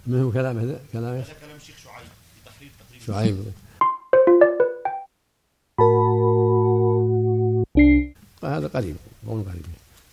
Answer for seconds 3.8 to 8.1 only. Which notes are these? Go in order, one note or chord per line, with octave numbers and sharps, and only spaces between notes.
C6
C5
F4
D5
B4
G5
A2 F#4 A#4 A5 B5
C2 D4 C7